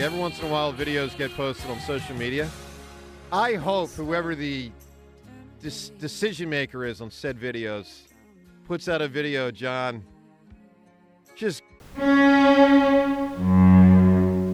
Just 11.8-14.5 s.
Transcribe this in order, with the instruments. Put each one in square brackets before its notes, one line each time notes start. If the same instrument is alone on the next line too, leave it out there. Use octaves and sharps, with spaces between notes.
[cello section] C#4
F#2